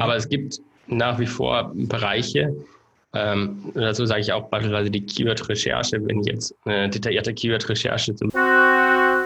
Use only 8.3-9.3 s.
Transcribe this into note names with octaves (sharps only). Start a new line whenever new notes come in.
C4 F#4